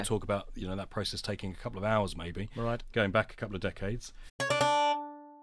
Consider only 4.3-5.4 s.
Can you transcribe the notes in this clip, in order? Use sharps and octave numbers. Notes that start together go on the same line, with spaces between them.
C#5
D4
D4